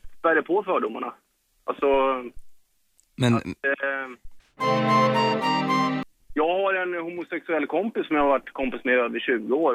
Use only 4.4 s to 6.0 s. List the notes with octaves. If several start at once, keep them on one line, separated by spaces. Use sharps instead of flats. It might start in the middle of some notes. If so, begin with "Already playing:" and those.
C3 D#3 A3 C4 C6
C6
A#5
D#3 G3 C4 G4 A#5
C6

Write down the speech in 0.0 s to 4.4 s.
spär det på fördomarna. Alltså, Men Eh,